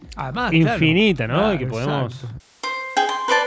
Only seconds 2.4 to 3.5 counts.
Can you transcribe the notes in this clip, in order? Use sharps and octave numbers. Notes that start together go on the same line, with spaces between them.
C5
G#4 G5
C6
B4 C5 D5 A5